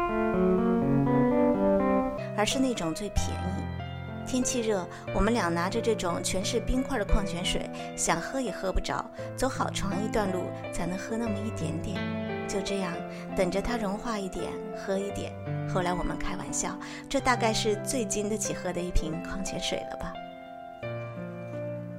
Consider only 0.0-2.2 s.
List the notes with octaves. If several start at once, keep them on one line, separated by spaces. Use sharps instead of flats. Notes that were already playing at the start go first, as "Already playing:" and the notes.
Already playing: F4
A3
F#3
A#3
C#3
B3
D4
G3
C4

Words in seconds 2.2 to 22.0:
而是那种最便宜。天气热，我们俩拿着这种全是冰块的矿泉水，想喝也喝不着，走好长一段路才能喝那么一点点。就这样等着它融化一点，喝一点。后来我们开玩笑，这大概是最经得起喝的一瓶矿泉水了吧。